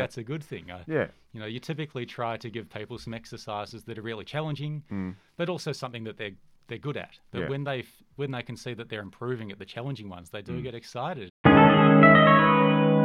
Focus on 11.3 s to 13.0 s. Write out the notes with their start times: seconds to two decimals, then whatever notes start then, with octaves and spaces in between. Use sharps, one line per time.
11.45 D#3 G#3 C#4 G#4
11.57 A4
11.70 G#4
12.03 E5
12.15 D#5
12.27 C#5
12.39 B4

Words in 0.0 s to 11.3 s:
that's a good thing. Uh, yeah, You know, you typically try to give people some exercises that are really challenging, but also something that they're they're good at. But Mm. Yeah. when they when they can see that they're improving at the challenging ones, they do get excited,